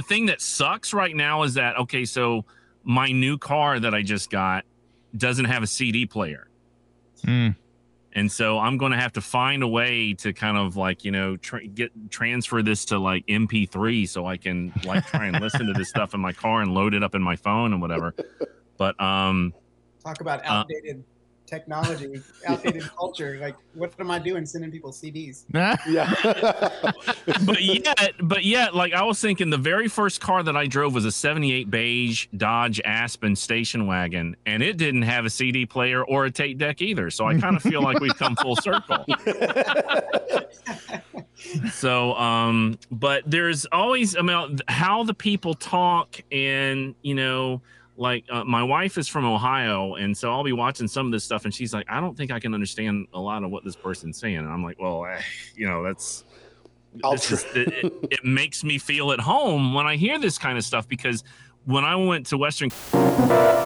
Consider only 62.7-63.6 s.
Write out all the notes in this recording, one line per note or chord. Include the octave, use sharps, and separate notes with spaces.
C3 F#3 C#4 D4 F4 A#4
B2 B3 C4
F4 A#4 B4 D5 E5